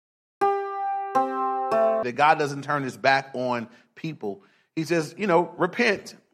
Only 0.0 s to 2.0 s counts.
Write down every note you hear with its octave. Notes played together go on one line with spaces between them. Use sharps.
G4
C4
A3